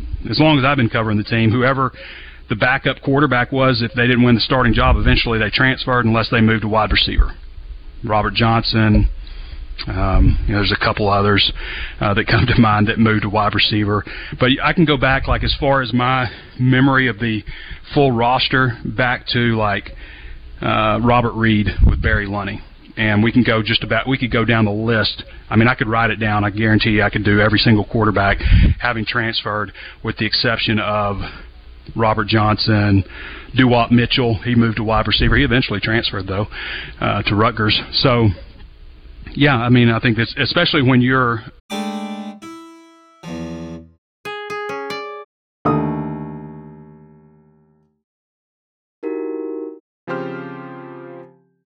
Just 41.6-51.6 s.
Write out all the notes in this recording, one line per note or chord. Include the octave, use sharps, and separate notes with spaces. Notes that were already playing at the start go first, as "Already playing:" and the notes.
G#3 A3 D4 G5 B5 D6
E4
E2 F3
G#4
G#4
C#4
D5
D#2 D3 A3 D#6
D#4 E4 F#4 G4 A#4
C#3 F3 C4 G4 C5 F6